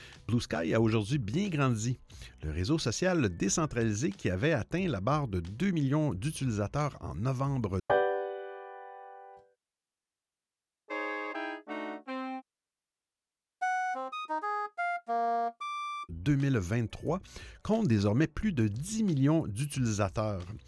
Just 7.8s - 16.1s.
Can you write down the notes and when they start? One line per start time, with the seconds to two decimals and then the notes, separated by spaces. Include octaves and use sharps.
7.90 G4 B4 D5 F#5 G6
10.90 D#4 G#4 C5 C#5
11.34 D#4 E4 G#4 E5 G5
11.68 A3 D4 D#4 F#4
12.08 C4
13.62 F#5
13.95 C4
14.12 D#6
14.29 D#4
14.42 G#4
14.78 F5
15.08 A#3
15.61 D6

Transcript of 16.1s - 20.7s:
2023 compte désormais plus de 10 millions d'utilisateurs.